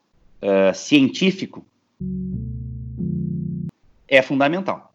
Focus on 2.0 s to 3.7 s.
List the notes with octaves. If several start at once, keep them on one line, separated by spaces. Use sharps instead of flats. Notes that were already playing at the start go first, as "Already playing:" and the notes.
Already playing: C#2 C#3 F#3
C#2 B2 A3
F2 D3 F3 G#3 B3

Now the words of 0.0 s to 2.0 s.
uh, científico